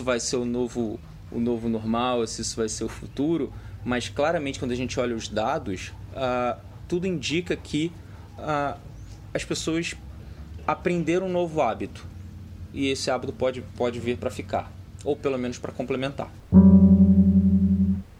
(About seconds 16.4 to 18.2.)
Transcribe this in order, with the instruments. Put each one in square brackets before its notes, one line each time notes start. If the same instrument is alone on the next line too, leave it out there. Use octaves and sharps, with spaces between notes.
[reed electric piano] F2 F#3 G3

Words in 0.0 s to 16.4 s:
vai ser o novo o novo normal, se isso vai ser o futuro, mas claramente quando a gente olha os dados, uh, tudo indica que uh, as pessoas aprenderam um novo hábito e esse hábito pode, pode vir para ficar, ou pelo menos para complementar.